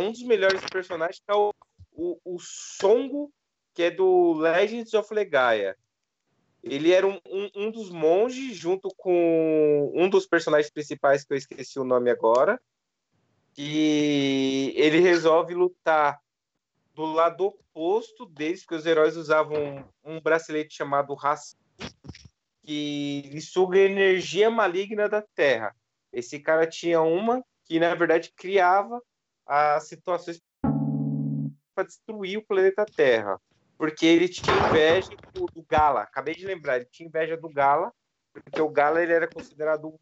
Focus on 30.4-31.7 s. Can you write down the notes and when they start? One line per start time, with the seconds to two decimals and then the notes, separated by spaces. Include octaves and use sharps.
30.64 D3 A3 C4 C#4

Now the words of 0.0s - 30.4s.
um dos melhores personagens que é o, o, o Songo, que é do Legends of Legaia. Ele era um, um, um dos monges, junto com um dos personagens principais, que eu esqueci o nome agora, que ele resolve lutar do lado oposto deles, porque os heróis usavam um bracelete chamado Raci, que suga energia maligna da Terra. Esse cara tinha uma que, na verdade, criava as situações